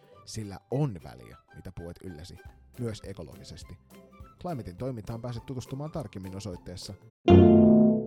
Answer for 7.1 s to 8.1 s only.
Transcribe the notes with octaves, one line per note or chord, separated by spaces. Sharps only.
G#1 F#2 B2 A3 F4